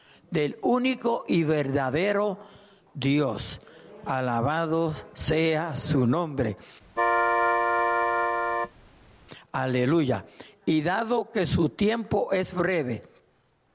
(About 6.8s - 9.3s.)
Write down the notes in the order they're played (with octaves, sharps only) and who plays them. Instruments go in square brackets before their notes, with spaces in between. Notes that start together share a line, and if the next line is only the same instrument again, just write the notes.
[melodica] F4 A#4 D5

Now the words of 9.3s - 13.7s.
Aleluya. Y dado que su tiempo es breve,